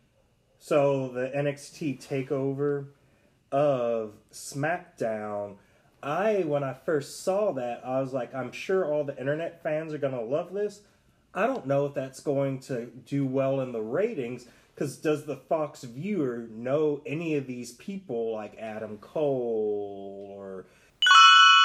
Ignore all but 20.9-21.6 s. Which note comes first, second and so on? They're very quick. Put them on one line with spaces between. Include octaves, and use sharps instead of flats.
F#7 F#6 C#6 E6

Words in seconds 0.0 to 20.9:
So the NXT takeover of SmackDown, I when I first saw that, I was like, I'm sure all the internet fans are gonna love this. I don't know if that's going to do well in the ratings because does the Fox viewer know any of these people like Adam Cole or